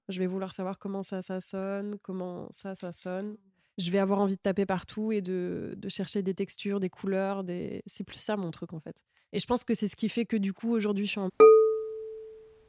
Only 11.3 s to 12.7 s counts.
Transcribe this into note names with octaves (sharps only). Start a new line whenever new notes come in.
A4